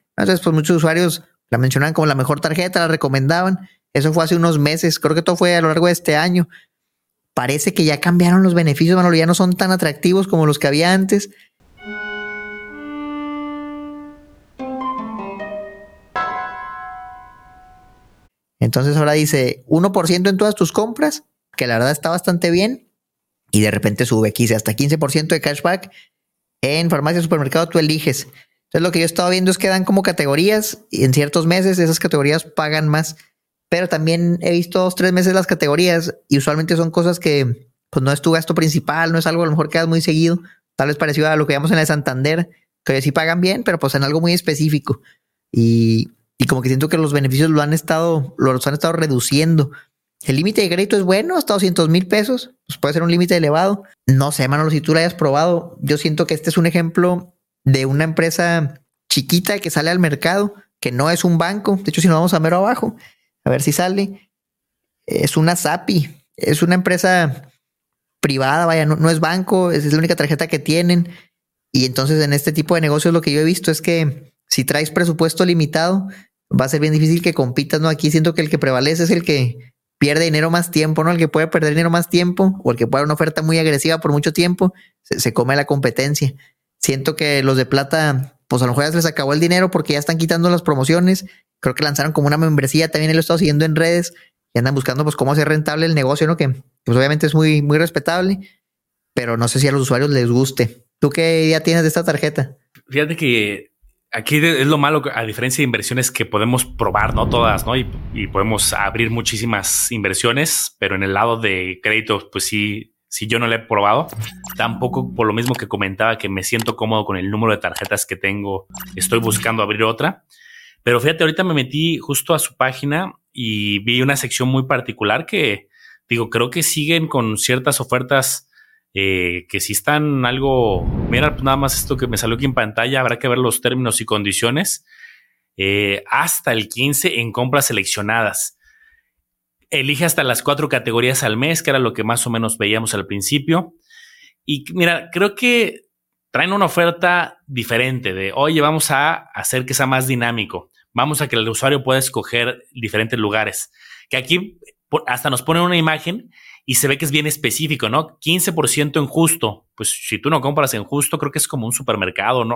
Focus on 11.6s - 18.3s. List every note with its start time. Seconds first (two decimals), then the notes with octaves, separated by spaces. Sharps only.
11.80 G#3 F#5
12.71 D4
14.59 C4
14.81 C6
14.98 A3
15.19 G3
15.40 D#5
16.16 F#5 B5 C6 E6 G#6